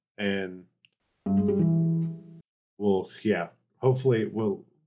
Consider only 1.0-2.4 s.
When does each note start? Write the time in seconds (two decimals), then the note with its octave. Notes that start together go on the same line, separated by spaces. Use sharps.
1.26 G2
1.37 G#3
1.48 G3
1.59 E3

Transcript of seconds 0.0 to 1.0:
and